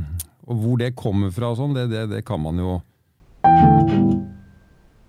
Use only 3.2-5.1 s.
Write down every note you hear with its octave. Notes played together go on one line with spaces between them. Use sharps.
E2 G5
D3 A3
A2
G3 B3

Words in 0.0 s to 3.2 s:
og hvor det kommer fra sånn, det, det, det kan man jo